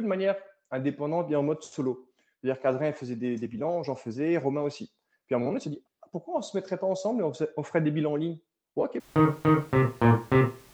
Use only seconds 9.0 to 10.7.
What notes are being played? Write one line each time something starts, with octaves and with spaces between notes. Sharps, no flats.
D#3
D#3
C3
A#2
C3